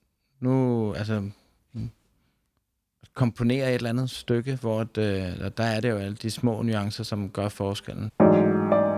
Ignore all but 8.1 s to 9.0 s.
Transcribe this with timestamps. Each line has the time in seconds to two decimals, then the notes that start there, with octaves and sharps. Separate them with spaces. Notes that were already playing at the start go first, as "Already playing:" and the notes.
8.20 A1 G#2 F#3 D5
8.72 D5